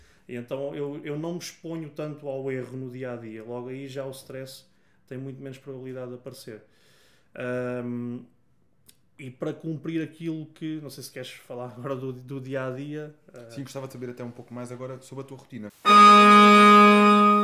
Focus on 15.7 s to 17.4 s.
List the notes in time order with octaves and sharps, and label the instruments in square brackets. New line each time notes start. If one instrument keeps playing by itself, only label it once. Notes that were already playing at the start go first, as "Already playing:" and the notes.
[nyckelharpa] G#3 D#6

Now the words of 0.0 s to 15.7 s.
E então eu, eu não me exponho tanto ao erro no dia a dia. Logo aí já o stress tem muito menos probabilidade de aparecer. Um, e para cumprir aquilo que, não sei se queres falar agora do, do dia a dia. Uh... Sim, gostava de saber até um pouco mais agora sobre a tua rotina.